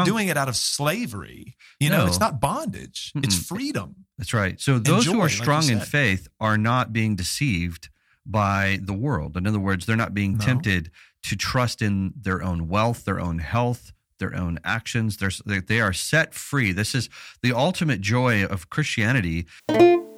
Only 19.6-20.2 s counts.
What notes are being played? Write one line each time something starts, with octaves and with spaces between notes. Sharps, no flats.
D#4
A3
F4